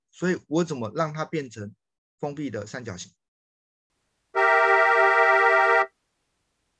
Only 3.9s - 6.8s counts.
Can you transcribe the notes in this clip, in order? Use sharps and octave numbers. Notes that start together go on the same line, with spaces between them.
G4 A#4 E5